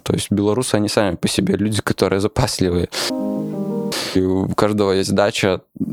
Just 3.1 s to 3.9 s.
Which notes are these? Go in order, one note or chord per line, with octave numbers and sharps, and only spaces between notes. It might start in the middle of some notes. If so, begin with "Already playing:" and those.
Already playing: C4 D#4
G#3
D#3
G3
A#3